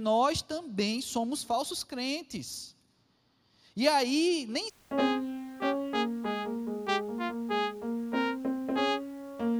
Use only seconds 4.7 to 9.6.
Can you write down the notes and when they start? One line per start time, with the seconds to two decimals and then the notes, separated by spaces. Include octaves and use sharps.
4.91 C#4
4.98 C4 G#4
5.61 C#4 G4
5.93 A#3 G#4
6.24 G#3 G#4
6.45 A#3
6.67 G#3
6.87 G#3 G4
7.08 A#3
7.19 F4
7.29 A#3
7.50 G#3 G#4
7.82 A#3
8.13 C4 A#4
8.45 C4
8.69 C4
8.76 C#4 G#4
9.39 A#3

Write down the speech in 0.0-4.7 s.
nós também somos falsos crentes. E aí, nem